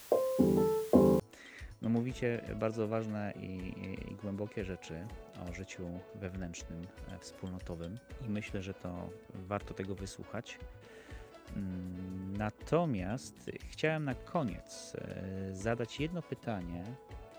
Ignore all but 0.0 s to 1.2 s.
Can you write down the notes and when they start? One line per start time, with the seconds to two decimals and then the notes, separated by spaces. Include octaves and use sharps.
0.12 C5
0.39 E2 D3 G3
0.57 A4
0.93 E2 D3 G3 C5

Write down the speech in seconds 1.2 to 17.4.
no, mówicie bardzo ważne i, i, głębokie rzeczy o życiu wewnętrznym, e, wspólnotowym i myślę, że to warto tego wysłuchać. Mm, Natomiast chciałem na koniec e, zadać jedno pytanie,